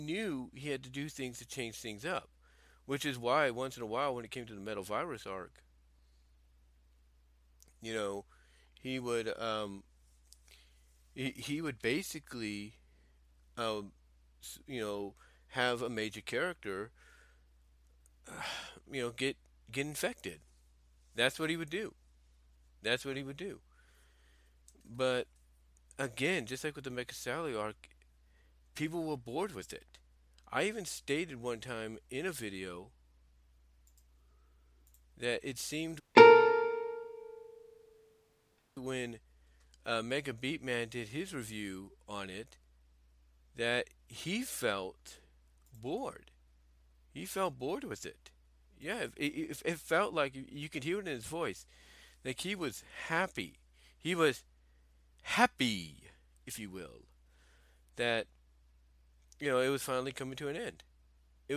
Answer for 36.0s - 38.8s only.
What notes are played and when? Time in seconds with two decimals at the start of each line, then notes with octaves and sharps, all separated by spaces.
36.17 A4 A#4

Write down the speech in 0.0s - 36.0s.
knew he had to do things to change things up. Which is why once in a while, when it came to the Metal Virus arc, you know, he would um, he, he would basically, um, you know, have a major character, uh, you know, get get infected. That's what he would do. That's what he would do. But again, just like with the Mecha Sally arc, people were bored with it. I even stated one time in a video that it seemed